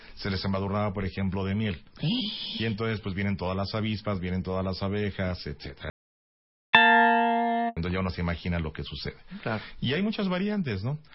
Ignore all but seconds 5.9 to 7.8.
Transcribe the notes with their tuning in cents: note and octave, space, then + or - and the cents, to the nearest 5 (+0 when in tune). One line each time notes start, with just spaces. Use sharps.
A#3 +0 A5 +5